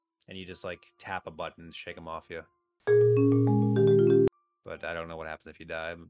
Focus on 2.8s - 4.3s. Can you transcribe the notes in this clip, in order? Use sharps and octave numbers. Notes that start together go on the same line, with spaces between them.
A#2 G#4
A#2
C#4
A#2
G#3
A#2
D#3 G4
G#3 G4
F4
C#4 G4